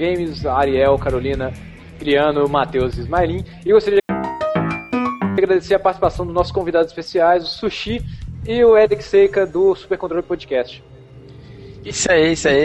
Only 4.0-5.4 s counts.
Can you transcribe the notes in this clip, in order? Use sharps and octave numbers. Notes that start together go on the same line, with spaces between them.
C2
A#5
D#5
A1
D7
B3
C#6
G2